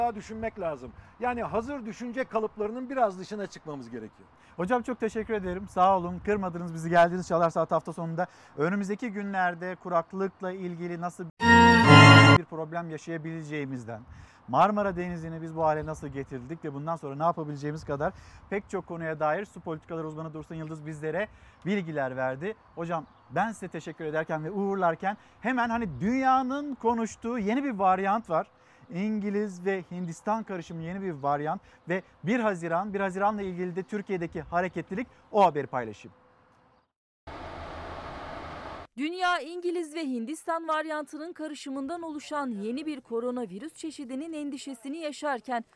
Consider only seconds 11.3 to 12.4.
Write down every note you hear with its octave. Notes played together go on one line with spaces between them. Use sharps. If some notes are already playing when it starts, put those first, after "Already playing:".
F2 A#3 A#5 A#6
A2 D3 D#3 C#4 C6 F6